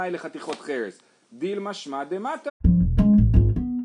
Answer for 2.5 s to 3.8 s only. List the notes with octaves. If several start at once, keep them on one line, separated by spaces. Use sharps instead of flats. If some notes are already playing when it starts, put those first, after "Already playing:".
G2 F3
E1
G#3 C#4
A1
G#1 F4
B3